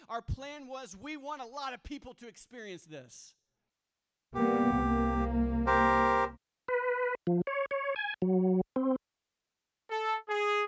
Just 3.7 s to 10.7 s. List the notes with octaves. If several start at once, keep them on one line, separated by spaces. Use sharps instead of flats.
G3 A#3 B3 G4
C2 A#3
G4 A#4 C5
B4
F3
C#5
C#5
G#5
F#3
C4
A4
G#4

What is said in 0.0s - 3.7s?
Our plan was we want a lot of people to experience this.